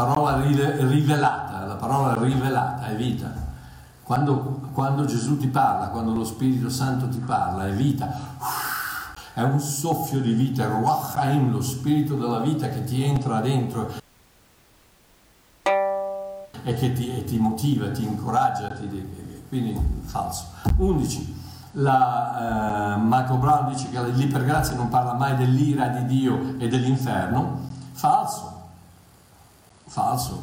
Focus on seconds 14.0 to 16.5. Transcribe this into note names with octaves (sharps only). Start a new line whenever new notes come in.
G3